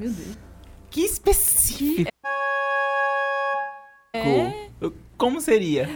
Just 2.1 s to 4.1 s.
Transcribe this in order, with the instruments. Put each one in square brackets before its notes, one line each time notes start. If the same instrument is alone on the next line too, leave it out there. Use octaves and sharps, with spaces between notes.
[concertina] C#5 G#5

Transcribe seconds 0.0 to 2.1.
Meu Deus. Que específico!